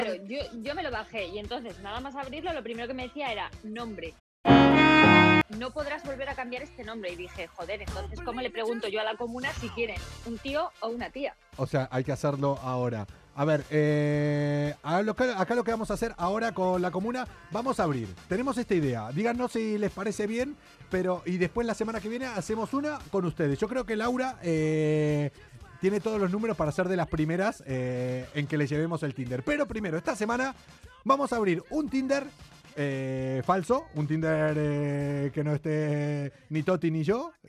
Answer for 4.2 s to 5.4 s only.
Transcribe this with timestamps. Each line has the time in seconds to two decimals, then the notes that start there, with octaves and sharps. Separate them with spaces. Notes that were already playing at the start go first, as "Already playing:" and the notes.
4.45 C#2 C#3 F#3 A#3 C#4 F4
4.74 D#4
5.01 G#2 F3 G#3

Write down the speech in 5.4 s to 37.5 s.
No podrás volver a cambiar este nombre. Y dije, joder, entonces ¿cómo le pregunto yo a la comuna si quieren un tío o una tía? O sea, hay que hacerlo ahora. A ver, eh, a lo que- acá lo que vamos a hacer ahora con la comuna, vamos a abrir. Tenemos esta idea. Díganos si les parece bien, pero y después la semana que viene hacemos una con ustedes. Yo creo que Laura eh, tiene todos los números para ser de las primeras eh, en que le llevemos el Tinder. Pero primero, esta semana vamos a abrir un Tinder eh, falso, un Tinder eh, que no esté ni Toti ni yo,